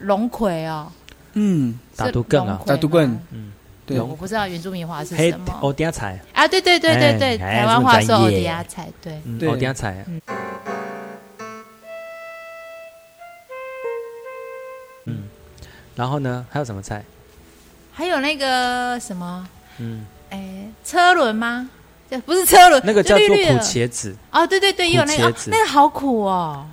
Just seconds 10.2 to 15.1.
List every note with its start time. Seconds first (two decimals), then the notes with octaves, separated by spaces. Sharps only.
10.28 F#2 G3 A3 C4 D4
10.66 C#3 G3 A3 B3 D#4
11.39 A3 A4
11.84 E5
13.19 F5
13.49 C5
13.84 A#4
14.24 C5